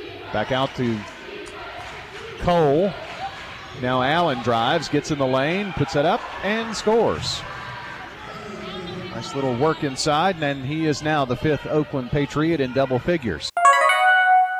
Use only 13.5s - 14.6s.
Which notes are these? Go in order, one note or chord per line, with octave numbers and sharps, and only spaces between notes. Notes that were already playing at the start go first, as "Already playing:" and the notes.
F5
C#5
B5
D#5
F#5